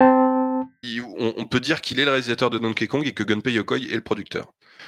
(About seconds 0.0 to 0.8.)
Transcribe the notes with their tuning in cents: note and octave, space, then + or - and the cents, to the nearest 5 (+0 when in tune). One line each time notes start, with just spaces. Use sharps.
C4 -15 A5 +0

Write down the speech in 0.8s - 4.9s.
on, peut dire qu'il est le réalisateur de Donkey Kong et que Gunpei Yokoi est le producteur.